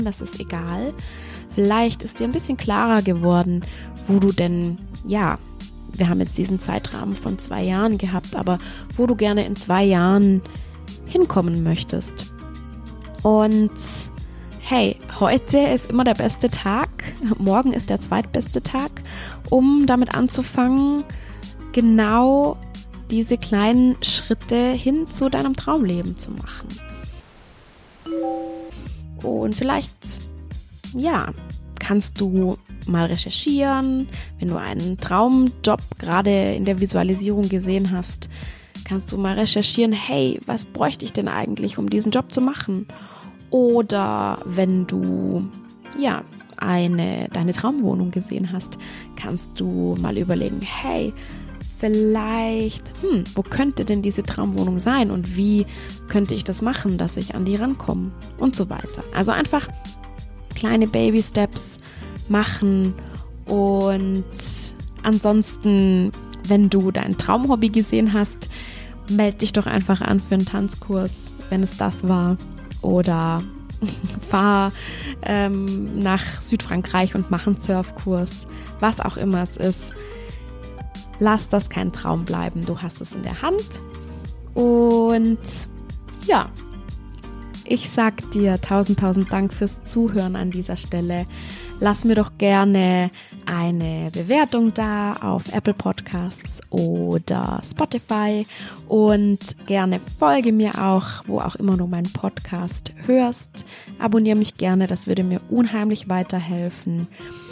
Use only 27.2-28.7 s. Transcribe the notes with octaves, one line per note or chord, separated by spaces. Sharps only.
E4
C#5
C5
G5